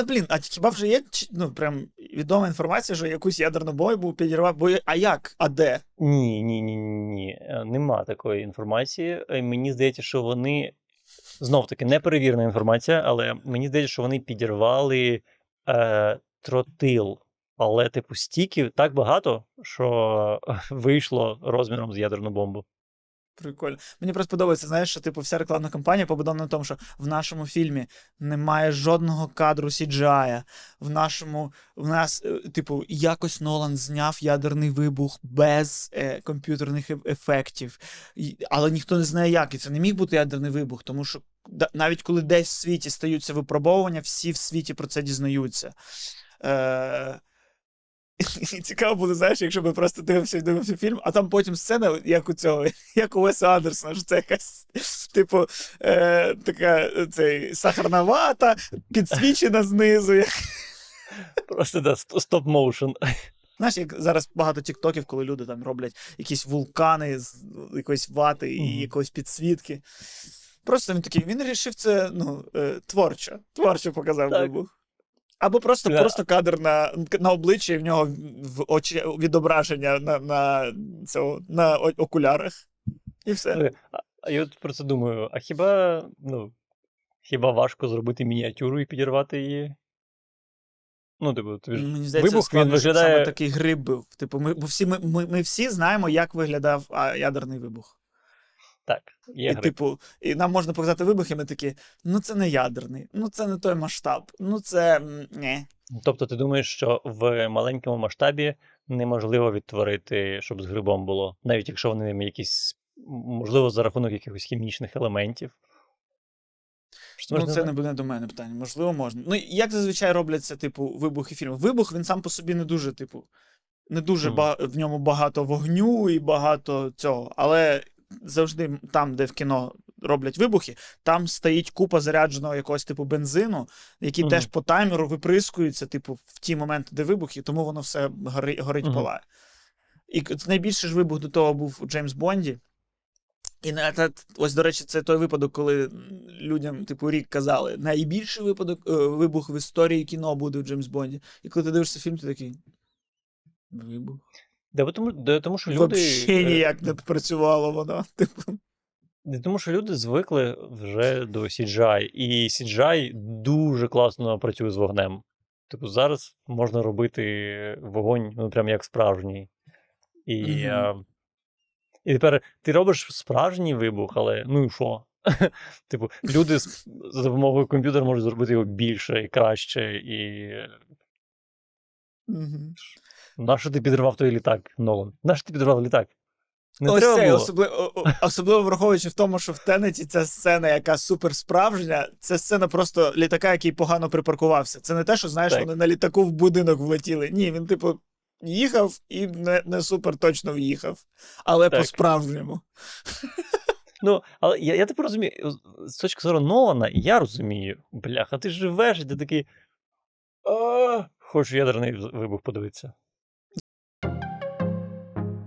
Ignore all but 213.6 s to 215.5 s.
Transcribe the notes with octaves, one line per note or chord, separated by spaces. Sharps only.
F2 C3 E3 G3 F5
G5
C#5
G#2 F3 G#3 C5
G#2 F3 G#3